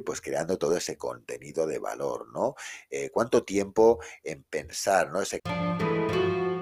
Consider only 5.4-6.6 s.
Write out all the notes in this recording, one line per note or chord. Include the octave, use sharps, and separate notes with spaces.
F3 D4
E3 G#3 A3
F3 F#4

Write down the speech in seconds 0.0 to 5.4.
pues creando todo ese contenido de valor, ¿no? Eh, ¿Cuánto tiempo en pensar, ¿no? Ese